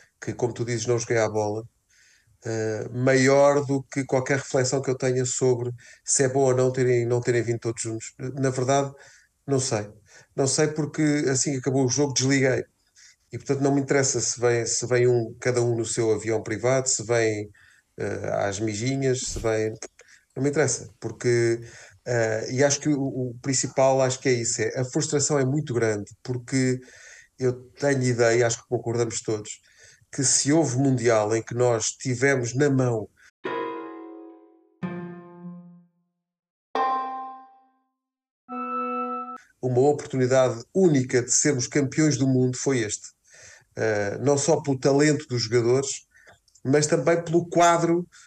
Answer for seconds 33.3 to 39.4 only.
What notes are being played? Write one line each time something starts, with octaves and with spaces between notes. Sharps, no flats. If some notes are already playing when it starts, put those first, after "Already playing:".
E4 F#4 G#4 A#4 C5 C#5
F3
C4
B3 E6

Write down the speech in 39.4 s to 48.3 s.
uma oportunidade única de sermos campeões do mundo foi este. Uh, não só pelo talento dos jogadores, mas também pelo quadro